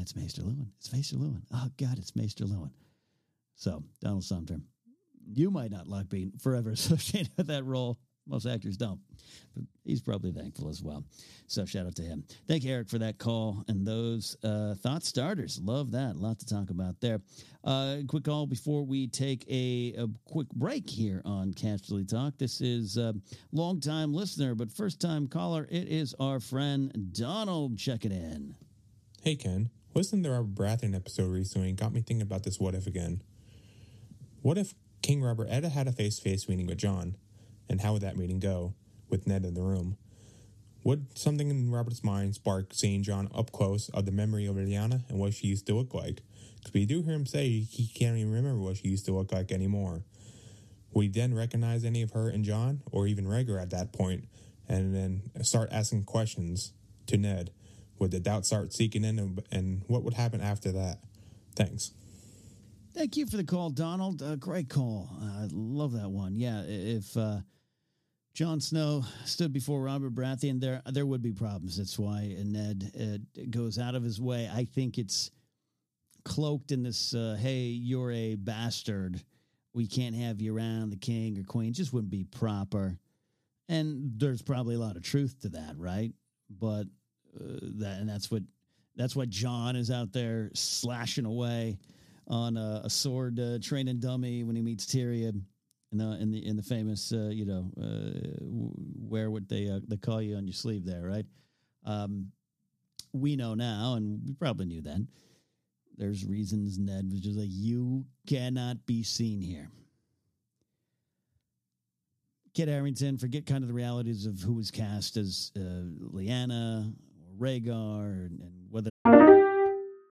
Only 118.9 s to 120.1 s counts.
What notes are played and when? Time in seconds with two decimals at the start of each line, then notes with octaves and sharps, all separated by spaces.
119.05 A#3
119.12 D4
119.20 D#4
119.27 G4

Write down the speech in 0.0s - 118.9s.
that's Maester Luwin. It's Maester Luwin. Oh God, it's Maester Luwin. So Donald Sumpter, you might not like being forever associated with that role. Most actors don't, but he's probably thankful as well. So shout out to him. Thank you, Eric, for that call and those uh, thought starters. Love that. A lot to talk about there. Uh, quick call before we take a, a quick break here on Casterly Talk. This is a long-time listener, but first-time caller. It is our friend Donald checking in. Hey, Ken. Listening to Robert Baratheon episode recently got me thinking about this what if again. What if King Robert Ed had a face-to-face meeting with Jon? And how would that meeting go with Ned in the room? Would something in Robert's mind spark seeing Jon up close of the memory of Lyanna and what she used to look like? Because we do hear him say he can't even remember what she used to look like anymore. Would he then recognize any of her and Jon, or even Rhaegar at that point, and then start asking questions to Ned? Would the doubt start seeking in, and what would happen after that? Thanks. Thank you for the call, Donald. Uh, great call. I love that one. Yeah, if uh, Jon Snow stood before Robert Baratheon, there there would be problems. That's why Ned uh, goes out of his way. I think it's cloaked in this. Uh, hey, you're a bastard. we can't have you around the king or queen. Just wouldn't be proper. And there's probably a lot of truth to that, right? But uh, that and that's what that's why Jon is out there slashing away on a, a sword uh, training dummy when he meets Tyrion in the in the in the famous uh, you know uh, wear what they uh, they call you on your sleeve there, right? Um, we know now, and we probably knew then. There's reasons Ned was just like, you cannot be seen here. Kit Harington, forget kind of the realities of who was cast as uh, Lyanna or Rhaegar and, and, whether